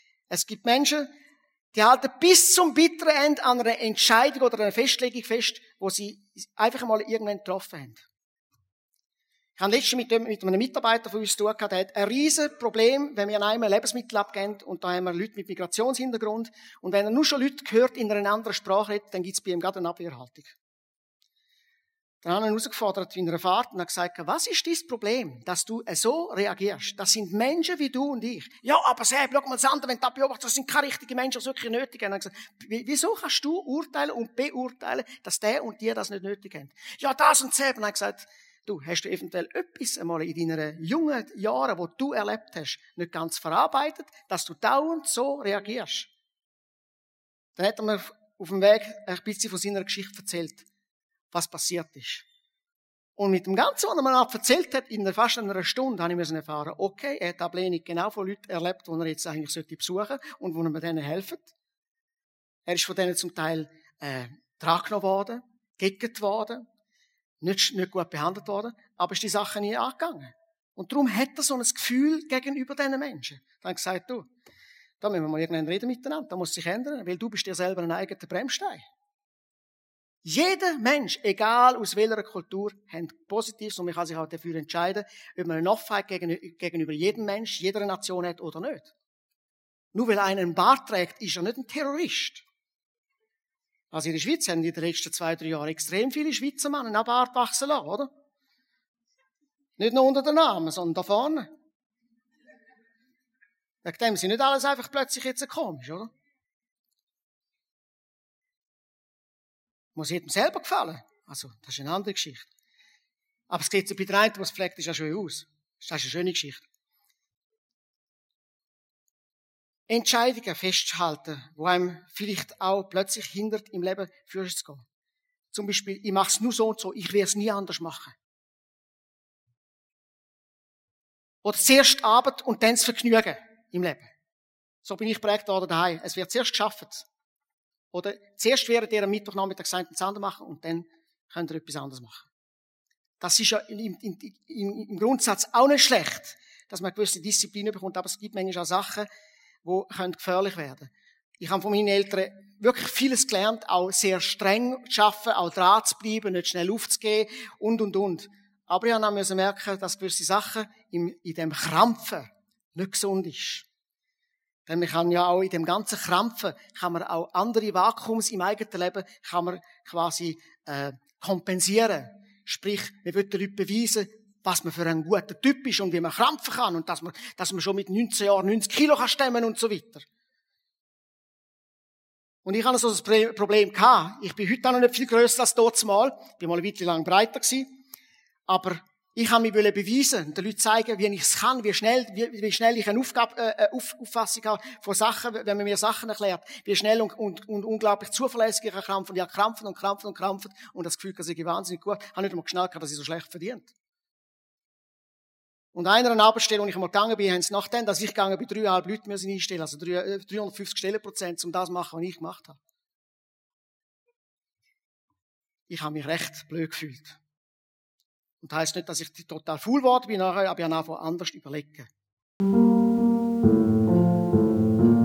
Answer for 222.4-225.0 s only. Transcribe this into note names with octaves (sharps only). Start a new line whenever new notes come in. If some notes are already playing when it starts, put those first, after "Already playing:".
Already playing: G3
A#3
A#3
A2
F3
A2
A#2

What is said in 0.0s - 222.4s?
Es gibt Menschen, die halten bis zum bitteren Ende an einer Entscheidung oder einer Festlegung fest, wo sie einfach mal irgendwann getroffen haben. Ich habe letztens mit, mit einem Mitarbeiter von uns zu tun gehabt, der hat ein riesen Problem, wenn wir einem Lebensmittel abgeben und da haben wir Leute mit Migrationshintergrund und wenn er nur schon Leute hört in einer anderen Sprache redet, dann gibt es bei ihm gerade eine Abwehrhaltung. Dann haben wir ihn herausgefordert in einer Fahrt und hat gesagt, was ist dein Problem, dass du so reagierst? Das sind Menschen wie du und ich. Ja, aber Sepp, schau mal das andere, wenn du das beobachtest, das sind keine richtigen Menschen, die wirklich nötig haben. Gesagt, wieso kannst du urteilen und beurteilen, dass der und die das nicht nötig haben? Ja, das und Sepp. Und er hat gesagt, du, hast du eventuell etwas einmal in deinen jungen Jahren, wo du erlebt hast, nicht ganz verarbeitet, dass du dauernd so reagierst? Dann hat er mir auf dem Weg ein bisschen von seiner Geschichte erzählt was passiert ist. Und mit dem Ganzen, was er mir erzählt hat, in fast einer Stunde, habe ich erfahren, okay, er hat Ablehnung genau von Leuten erlebt, die er jetzt eigentlich sollte besuchen und wo er mir denen helfen. Er ist von denen zum Teil äh, drangenommen worden, gegget worden, nicht, nicht gut behandelt worden, aber ist die Sache nie angegangen. Und darum hat er so ein Gefühl gegenüber diesen Menschen. Dann gesagt, du, da müssen wir mal irgendwann reden miteinander, da muss sich ändern, weil du bist dir selber ein eigener Bremstein. Jeder Mensch, egal aus welcher Kultur, hat Positives und man kann sich auch dafür entscheiden, ob man eine Offenheit gegenüber jedem Mensch, jeder Nation hat oder nicht. Nur weil einer einen Bart trägt, ist er nicht ein Terrorist. Also in der Schweiz haben in den letzten zwei, drei Jahren extrem viele Schweizer Männer einen Bart wachsen lassen, oder? Nicht nur unter den Namen, sondern da vorne. Wegen dem sind nicht alles einfach plötzlich jetzt komisch, oder? Muss jedem selber gefallen. Also, das ist eine andere Geschichte. Aber es geht so bei der einen, was pflegt, ist ja schön aus. Das ist eine schöne Geschichte. Entscheidungen festzuhalten, wo einem vielleicht auch plötzlich hindert, im Leben für zu gehen. Zum Beispiel, ich mache es nur so und so, ich werde es nie anders machen. Oder zuerst Arbeit und dann das Vergnügen im Leben. So bin ich prägt worden daheim. Es wird zuerst geschafft. Oder zuerst werdet ihr am Mittwochnachmittag sein Zander machen und dann könnt ihr etwas anderes machen. Das ist ja im, im, im, Grundsatz auch nicht schlecht, dass man gewisse Disziplin bekommt, aber es gibt manchmal auch Sachen, die gefährlich werden Ich habe von meinen Eltern wirklich vieles gelernt, auch sehr streng zu arbeiten, auch dran zu bleiben, nicht schnell aufzugehen und, und, und. Aber ich musste merken, dass gewisse Sachen in, in dem Krampfen nicht gesund ist. Denn man kann ja auch in dem ganzen Krampfen, kann man auch andere Vakuums im eigenen Leben, kann man quasi äh, kompensieren. Sprich, man will den Leuten beweisen, was man für ein guter Typ ist und wie man krampfen kann und dass man, dass man schon mit 19 Jahren 90 Kilo kann stemmen und so weiter. Und ich hatte so ein Problem gehabt. Ich bin heute auch noch nicht viel grösser als dort mal. Ich bin mal ein bisschen lang breiter gewesen. Aber ich kann mich beweisen, den Leuten zeigen, wie ich es kann, wie schnell, wie, wie schnell ich eine Aufgabe, äh, äh, Auf, Auffassung habe von Sachen, wenn man mir Sachen erklärt, wie schnell und, und, und unglaublich zuverlässig ich krampfen. Ja, krampfen und krampfen und krampfen und das Gefühl, dass ich wahnsinnig gut, habe nicht einmal geschnallt, dass ich so schlecht verdient. Und einer an Arbeitsstelle, wo ich einmal gegangen bin, haben sie nachdem, dass ich gegangen bin, dreieinhalb Leute müssen einstellen, also 350 äh, Stellenprozent, um das zu machen, was ich gemacht habe. Ich habe mich recht blöd gefühlt. Und das heisst nicht, dass ich total faul geworden bin nachher, aber ich habe einfach anders überlegen.